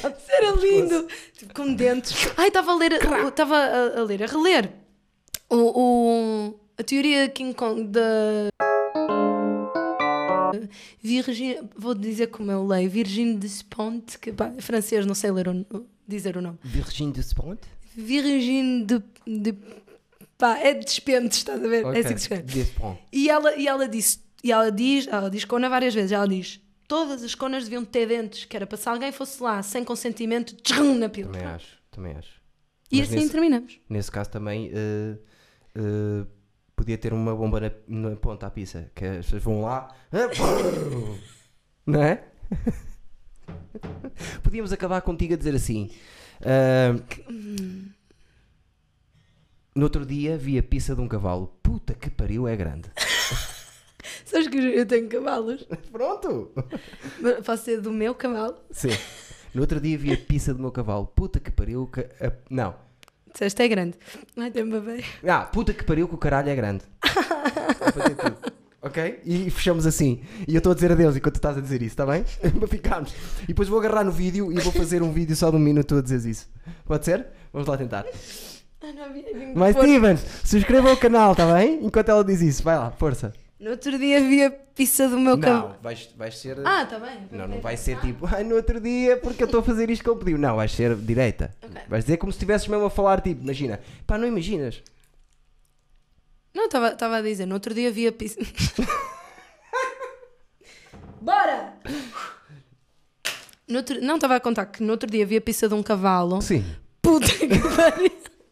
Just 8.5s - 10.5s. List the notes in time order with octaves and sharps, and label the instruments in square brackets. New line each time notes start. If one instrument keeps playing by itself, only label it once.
[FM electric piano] G#4 C#5 E5 [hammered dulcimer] G#5
[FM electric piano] D#4 [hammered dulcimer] A4
[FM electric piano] G#3 D4 [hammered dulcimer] C5 F5
[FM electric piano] E4 [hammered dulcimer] F#5
[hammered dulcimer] D3 [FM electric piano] D6 B6
[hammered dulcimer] F#3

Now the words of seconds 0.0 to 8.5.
Era lindo! Tipo, com dentes. Ai, estava a ler, estava a, a ler, a reler o, o- a teoria King Kong da